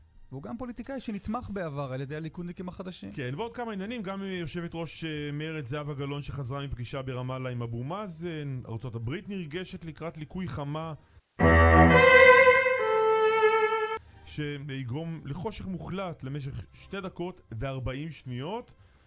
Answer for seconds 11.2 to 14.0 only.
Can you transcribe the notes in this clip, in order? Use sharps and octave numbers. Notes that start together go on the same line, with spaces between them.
E2 E3
B4 C5
A4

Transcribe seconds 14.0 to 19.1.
שיגרום לחושך מוחלט למשך שתי דקות ו-40 שניות,